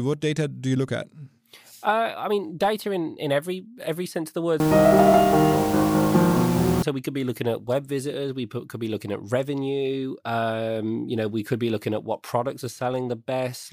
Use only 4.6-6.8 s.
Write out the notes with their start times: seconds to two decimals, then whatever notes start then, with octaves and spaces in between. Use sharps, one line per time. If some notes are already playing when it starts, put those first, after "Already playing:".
Already playing: D#3
4.71 C2 D#5
4.85 E5
4.92 G3
4.99 F5
5.06 E5
5.12 G3 F5
5.33 D#3
5.53 G#1
5.73 G#1
5.94 G#1
6.14 F3
6.35 B2
6.55 E1